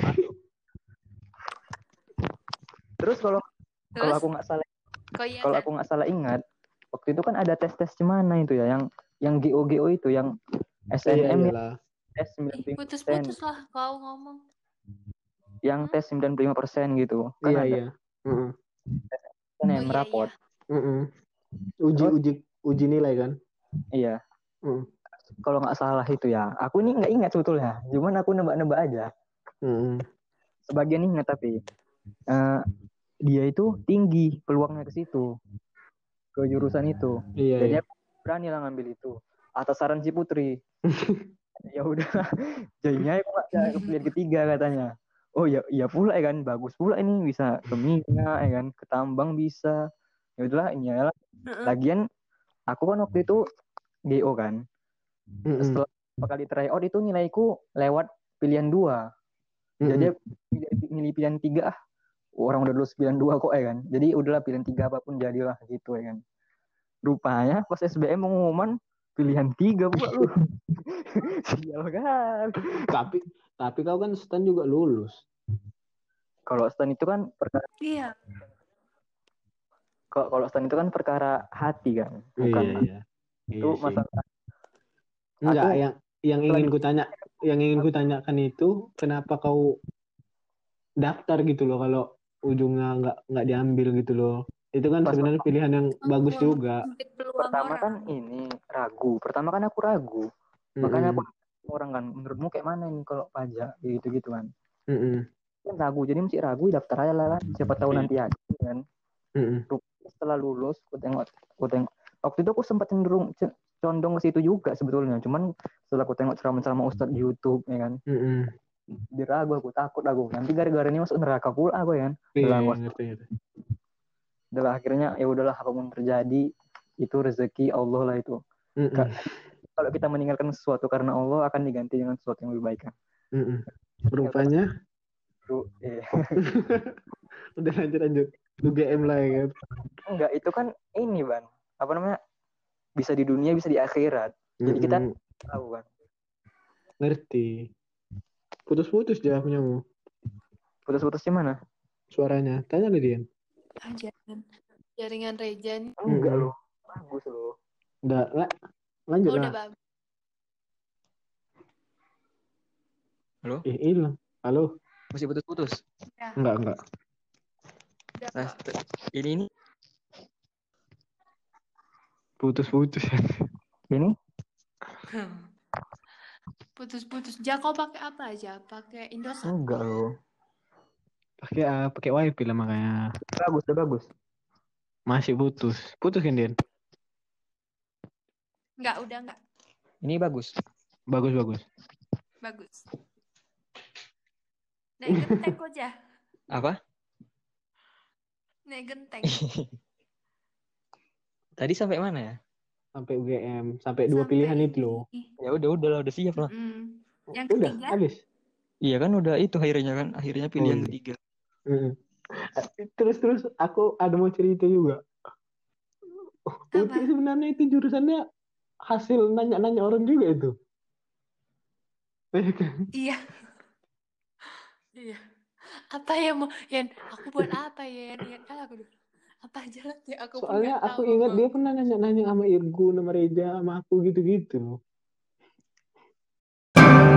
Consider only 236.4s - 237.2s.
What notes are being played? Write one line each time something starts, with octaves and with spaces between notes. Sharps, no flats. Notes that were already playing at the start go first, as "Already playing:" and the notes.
D#2 D3 G3 C4 D#4 D5